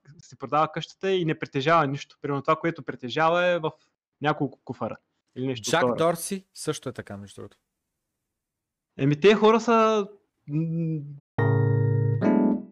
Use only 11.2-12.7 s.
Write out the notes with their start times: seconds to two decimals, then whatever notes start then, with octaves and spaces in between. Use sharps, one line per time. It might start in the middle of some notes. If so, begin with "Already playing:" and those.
11.38 A2 C#3 A#4 A#6
12.21 F#3 G#3 A3 B3 D4 E4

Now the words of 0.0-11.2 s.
си продава къщата и не притежава нищо. Примерно това, което притежава е в няколко куфара. Или нещо Джак такова. Дорси също е така, между другото. Еми, те хора са м,